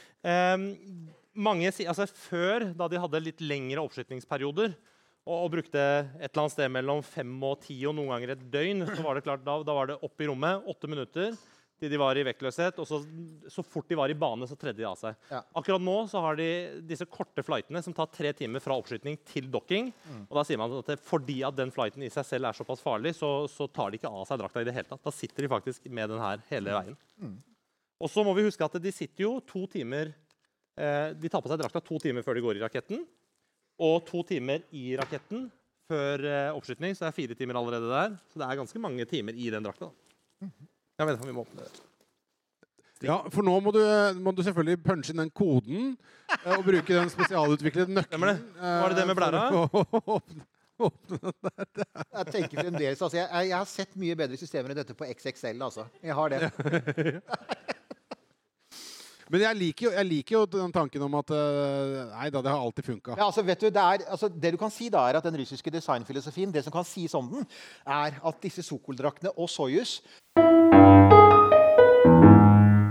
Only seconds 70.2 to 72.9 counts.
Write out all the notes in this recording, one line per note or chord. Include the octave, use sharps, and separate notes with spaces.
E4
G2
G#4
D#6
D#5
B4
E2
G#2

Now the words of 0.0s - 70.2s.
Ehm, mange, altså Før, da de hadde litt lengre oppskytingsperioder og, og brukte et eller annet sted mellom fem og ti og noen ganger et døgn, så var det klart, da, da var det opp i rommet åtte minutter til de var i vektløshet. Og så, så fort de var i bane, så tredde de av seg. Ja. Akkurat nå så har de disse korte flightene som tar tre timer fra oppskyting til dokking. Og da sier man at det, fordi at den flighten i seg selv er såpass farlig, så, så tar de ikke av seg drakta i det hele tatt. Da sitter de faktisk med den her hele veien. Og så må vi huske at de sitter jo to timer eh, De tar på seg drakta to timer før de går i raketten. Og to timer i raketten før oppskytning, så det er fire timer allerede der. Så det er ganske mange timer i den drakta. da. Jeg vet om vi må åpne det. Ja, for nå må du, må du selvfølgelig punche inn den koden eh, og bruke den spesialutviklede nøkkelen. Var det det med blæra? eh, Jeg tenker fremdeles, altså, jeg, jeg, jeg har sett mye bedre systemer enn dette på XXL. Altså. Jeg har det. Men jeg liker, jo, jeg liker jo den tanken om at eh, Nei da, det har alltid funka. Ja, altså, vet du, det, er, altså, det du kan si da er at Den russiske designfilosofien det som kan sies om den, er at disse Sokol-draktene og Soyuz